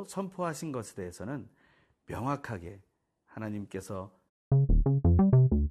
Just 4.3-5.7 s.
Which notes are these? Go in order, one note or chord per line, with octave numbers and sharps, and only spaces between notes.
C#3
D#1
C#3
F2
G3
C3
D2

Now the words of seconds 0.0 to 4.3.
선포하신 것에 대해서는 명확하게 하나님께서